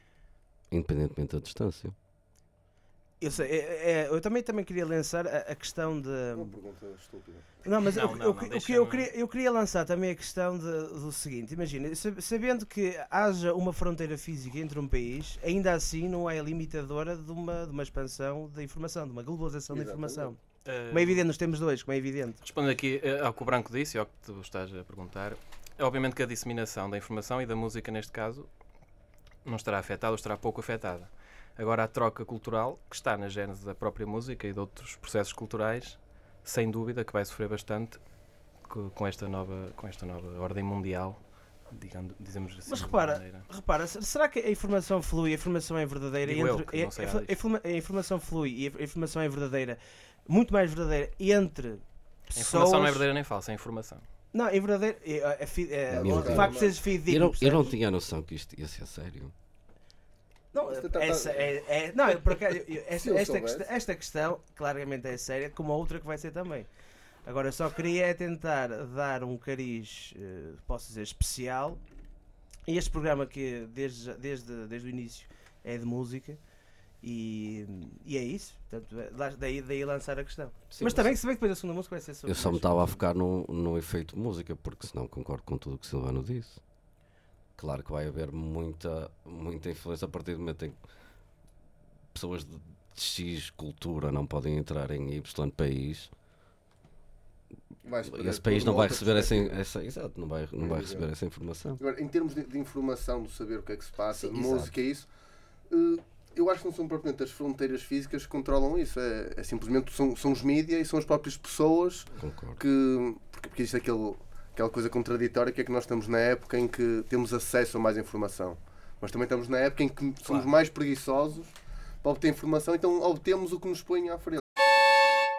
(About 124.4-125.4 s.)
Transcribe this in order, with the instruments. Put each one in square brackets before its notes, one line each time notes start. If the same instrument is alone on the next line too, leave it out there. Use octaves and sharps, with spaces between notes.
[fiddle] C#5 A5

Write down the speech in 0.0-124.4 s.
independentemente da distância. Eu, sei, é- é- eu também, também queria lançar a, a questão de. Uma pergunta estúpida. Não, mas Não, eu, não, eu- não, o que deixa-me- eu queria, eu queria lançar também a questão de- do seguinte: imagina, sab- sabendo que haja uma fronteira física entre um país, ainda assim não é limitadora de uma, de uma expansão da informação, de uma globalização da Exatamente. informação. Eh, Como é evidente, nos temos dois, como é evidente. Respondendo aqui eh, ao que o Branco disse e ao que tu estás a perguntar, é obviamente que a disseminação da informação e da música, neste caso, não estará afetada ou estará pouco afetada. Agora, a troca cultural, que está na gênese da própria música e de outros processos culturais, sem dúvida que vai sofrer bastante co- com esta nova, com esta nova ordem mundial, digamos, dizemos assim. Mas repara, repara, se- será que a informação flui, a informação é verdadeira Digo eu, entre. que não é- sei a, a a informação flui e a informação é verdadeira, muito mais verdadeira entre A pessoas. informação não é verdadeira nem falsa, é informação. Não, é verdadeira. É, é, é, Meu o Deus. facto de seres Eu não, eu não tinha noção que isto ia ser sério. Não, Você tá- essa é, é- não, eu por acaso, eu- eu- Se esta, questão, esta questão claramente é séria, como a outra que vai ser também. Agora, eu só queria é tentar dar um cariz, eh, posso dizer, especial. E este programa que desde, desde, desde o início é de música. E, e é isso. Portanto, é- lá- daí, daí lançar a questão. Sim, mas também, se bem que depois a segunda música vai ser sobre Eu só me estava a focar no, no efeito música, porque senão concordo com tudo o que o Silvano disse. Claro que vai haver muita, muita influência a partir do momento em que pessoas de X cultura não podem entrar em Y país. Esse país não vai receber essa, essa, exato, não vai, não vai receber essa informação. Agora, em termos de, de informação, de saber o que é que se passa, Sim, exato. música e isso, eh, eu acho que não são propriamente as fronteiras físicas que controlam isso. É, é simplesmente são, são os mídias e são as próprias pessoas Concordo. que. Porque, porque isto é aquele, aquela coisa contraditória que é que nós estamos na época em que temos acesso a mais informação. Mas também estamos na época em que somos mais preguiçosos para obter informação, então obtemos o que nos põe à frente.